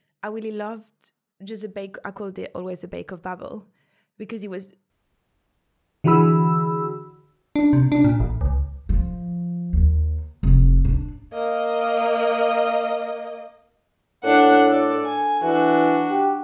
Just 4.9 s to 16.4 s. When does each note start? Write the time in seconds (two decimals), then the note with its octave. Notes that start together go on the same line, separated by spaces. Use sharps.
6.04 D3 E3 F#4 G#4 B5 E6
7.56 D4
7.73 C3
7.92 D4
8.04 A#2
8.20 A1
8.41 C#2
8.89 F3
9.73 D#2
10.43 F1
10.85 D4
11.33 A#3 D#5
14.24 A2 D4 F#5
14.67 A4 D5
15.05 G#5
15.42 E3 D4 F#4
16.11 G4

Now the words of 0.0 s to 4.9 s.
I really loved just a bake. I called it always a Bake Off bubble because it was